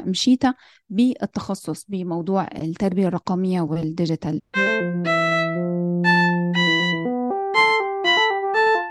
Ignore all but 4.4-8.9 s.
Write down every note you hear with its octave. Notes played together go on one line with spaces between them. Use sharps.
G3 C5
A3
F3
F3
E3 E5
F3
A5
F3 B5
E3
F3
E3
B3
G4
A4 C6
G4
F4 B5
A4
G4
G4
A4 A5
F4